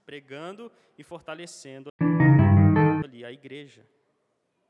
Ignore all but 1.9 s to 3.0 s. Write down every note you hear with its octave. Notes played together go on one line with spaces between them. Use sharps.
E3 D4
C#3 D#4
G2 E4
D#3
D#3 A4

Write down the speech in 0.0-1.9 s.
pregando e fortalecendo